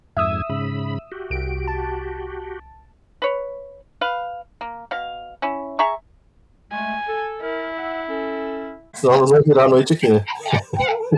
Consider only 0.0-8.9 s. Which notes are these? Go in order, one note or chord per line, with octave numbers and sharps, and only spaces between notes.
F2 G#2 E5 D#6 E6 G#6
G#2 C#3 B5
F#4 G4
C2 D7
A5
B4 C#5
B4 F5
A#3
B2 F5
C#4 E4
G#4 E5 A#5 C#6
G#3 A3 G#5
A4
E4 A#4
E5 F#5
C#4 A4